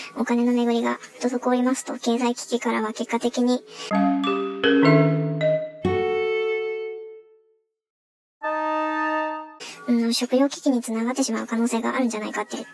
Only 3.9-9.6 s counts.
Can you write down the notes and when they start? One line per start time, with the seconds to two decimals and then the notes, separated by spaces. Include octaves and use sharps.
3.91 G3 C#4 F5
4.24 G4 D6
4.64 C#4 G#4 A#4 B4
4.82 D#3 D4 E4 A4 E5
5.41 D#5
5.85 F#4 A4
8.43 D#4 A5